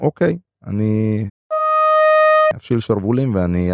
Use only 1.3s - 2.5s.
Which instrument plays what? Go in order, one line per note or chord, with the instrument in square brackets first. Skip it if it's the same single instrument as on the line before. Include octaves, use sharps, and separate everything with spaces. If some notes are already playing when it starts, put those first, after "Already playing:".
[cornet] D#5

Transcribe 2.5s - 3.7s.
אפשיל שרוולים ואני